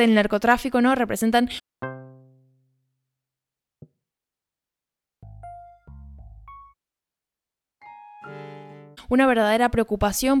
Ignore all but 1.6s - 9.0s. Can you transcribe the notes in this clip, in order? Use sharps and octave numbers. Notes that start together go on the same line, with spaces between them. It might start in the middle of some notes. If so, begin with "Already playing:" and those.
C3 C5
G#1
F5
C#2
G#1
C#6
G#5 A#5 C7
D3 G3 G#4 F6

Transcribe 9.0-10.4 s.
una verdadera preocupación